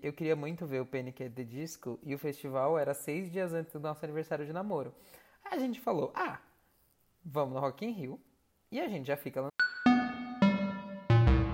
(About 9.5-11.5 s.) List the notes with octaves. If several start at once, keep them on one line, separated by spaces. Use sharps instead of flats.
F#6
B3
G3
A#2
C2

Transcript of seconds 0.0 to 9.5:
eu queria muito ver o Panic! at the Disco e o festival era seis dias antes do nosso aniversário de namoro. Aí a gente falou, ah, vamos no Rock in Rio e a gente já fica lá